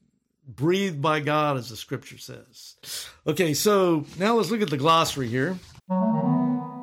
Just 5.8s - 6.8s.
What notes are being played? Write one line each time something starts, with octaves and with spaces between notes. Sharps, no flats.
F#3
A3
D#3
B3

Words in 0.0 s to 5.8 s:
breathed by God, as the scripture says. Okay, so now let's look at the glossary here.